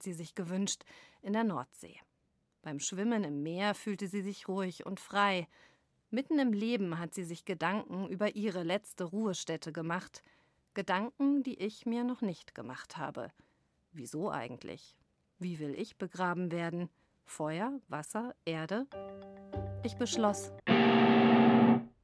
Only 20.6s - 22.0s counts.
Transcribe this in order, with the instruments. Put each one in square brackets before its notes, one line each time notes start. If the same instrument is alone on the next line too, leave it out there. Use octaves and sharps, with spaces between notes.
[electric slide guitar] A2 C3 A#3 G4